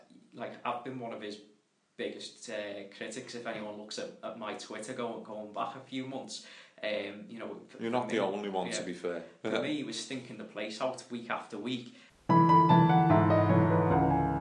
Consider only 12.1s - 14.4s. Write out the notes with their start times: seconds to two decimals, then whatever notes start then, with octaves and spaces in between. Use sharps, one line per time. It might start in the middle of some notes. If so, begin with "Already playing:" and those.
12.29 E3 B5
12.49 B5
12.69 E3 A5
12.89 F#5
13.10 G#2 E5
13.30 D#5
13.49 E3 C#5
13.70 B4
13.90 C#2 F#5
14.10 G#5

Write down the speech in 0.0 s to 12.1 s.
like I've been one of his biggest uh, critics if anyone looks at, at my Twitter going going back a few months. Um, you know, you're not me, the only one yeah, to be fair. for me, he was stinking the place out week after week,